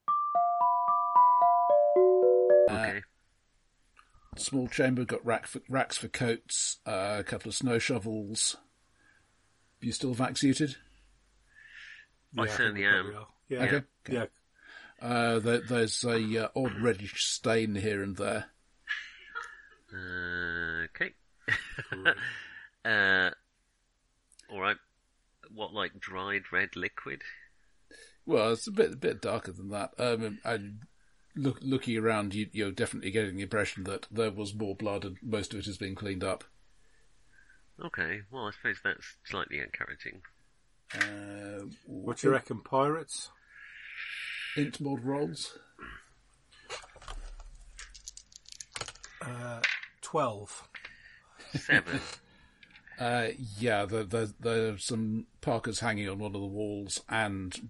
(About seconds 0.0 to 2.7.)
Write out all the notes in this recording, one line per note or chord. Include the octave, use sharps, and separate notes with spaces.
D6
F5
B5
D6
B5
F5
D5
F#4
B4
D5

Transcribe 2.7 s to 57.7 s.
Okay. Small chamber got rack for, racks for coats, uh, a couple of snow shovels. You still vac suited? I think certainly we am. are. Yeah, Okay. yeah. Uh, there, there's a uh, odd reddish stain here and there. Uh, okay. uh, alright. What, like dried red liquid? Well, it's a bit a bit darker than that. Um, and look, looking around, you, you're definitely getting the impression that there was more blood, and most of it has been cleaned up. Okay, well, I suppose that's slightly encouraging. Uh, What do you reckon, pirates? Int mod rolls. Uh, Twelve. Seven. Uh, yeah, there, there, there are some parkas hanging on one of the walls, and